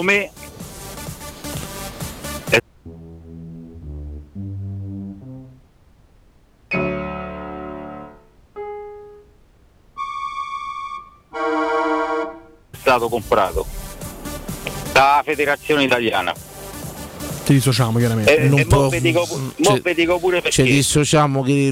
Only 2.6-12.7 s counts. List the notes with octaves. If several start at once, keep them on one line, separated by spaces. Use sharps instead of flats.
E2
D2
G2
C3
D2 F#3 C#7 D#7
G#4
C#6 D6
D#4 E4 A#4 G5 B5 C#6